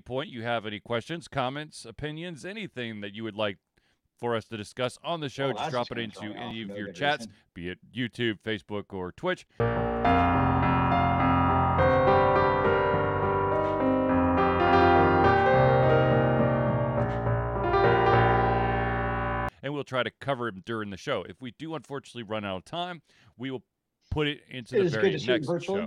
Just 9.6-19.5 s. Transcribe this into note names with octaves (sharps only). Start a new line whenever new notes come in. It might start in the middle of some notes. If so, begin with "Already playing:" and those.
Already playing: A#1 A#2 A#3
A#1
F2 F5
F1
F2
F1 F5
F2
C3
G1 C5
G3 G4
G2 G4
G3 A#4
G1
G3
D#4
C4
F2
F2 G4
F4
F2
G4
F4
D#3
F4
A#2 G4
C5
C2
A#4
D#4
A#4
A#2
A#2
A#2
A#1
A#1
G3
F4
G4
A#1 A#4
G4
A#1